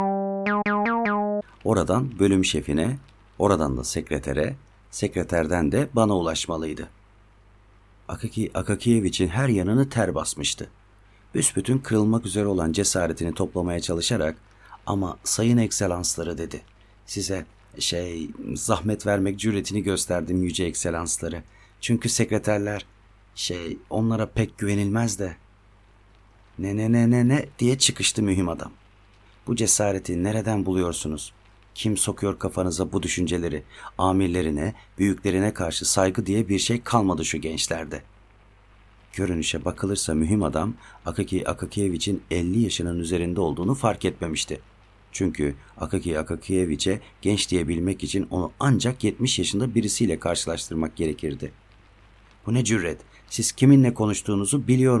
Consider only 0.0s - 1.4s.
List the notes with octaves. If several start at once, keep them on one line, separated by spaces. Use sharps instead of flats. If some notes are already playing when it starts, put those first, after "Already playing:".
Already playing: G3
G#3
G#3
A#3
G#3